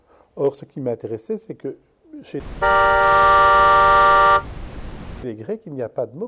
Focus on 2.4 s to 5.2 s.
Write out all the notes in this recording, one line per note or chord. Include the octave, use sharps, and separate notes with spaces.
G4 A#4 D5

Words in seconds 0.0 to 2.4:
Or, ce qui m'intéressait, c'est que chez